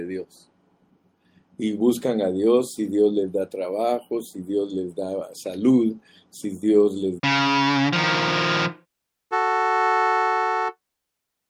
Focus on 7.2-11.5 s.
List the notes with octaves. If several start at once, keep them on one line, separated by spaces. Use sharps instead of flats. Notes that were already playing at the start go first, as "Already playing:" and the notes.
C#3
D#3 F3
F#4 A4